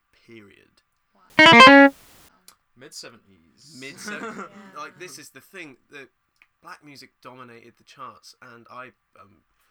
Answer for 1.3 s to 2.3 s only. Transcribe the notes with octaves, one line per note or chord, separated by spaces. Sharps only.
D#4
E4
A#3
C5
C#4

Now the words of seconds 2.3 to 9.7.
Wow. mid seventies. Mid Yeah. like this is the thing that black music dominated the charts, and I um,